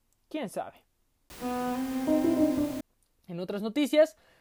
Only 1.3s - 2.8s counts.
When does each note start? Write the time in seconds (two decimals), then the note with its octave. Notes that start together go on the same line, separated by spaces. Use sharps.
1.41 B3
1.74 C4
2.07 D#4
2.24 E4
2.37 D#4
2.40 D4
2.57 D4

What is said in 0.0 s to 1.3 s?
¿Quién sabe?